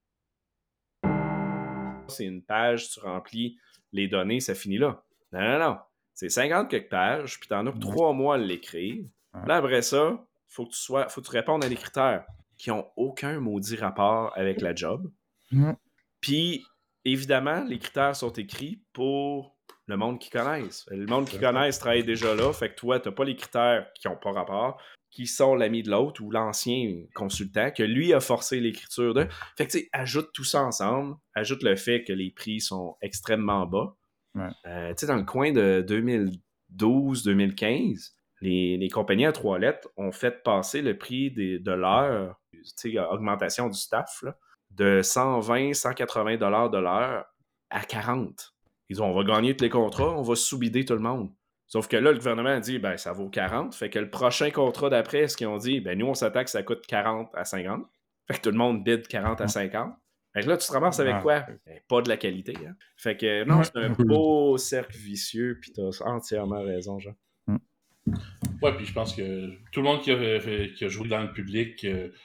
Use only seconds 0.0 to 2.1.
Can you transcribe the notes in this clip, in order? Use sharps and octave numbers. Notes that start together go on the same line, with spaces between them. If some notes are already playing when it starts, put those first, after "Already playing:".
C2 D#3